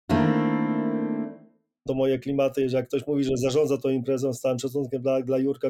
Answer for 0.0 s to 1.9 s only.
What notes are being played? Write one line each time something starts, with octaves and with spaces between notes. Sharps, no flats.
D#3 A3 A#3 C4 D4 E4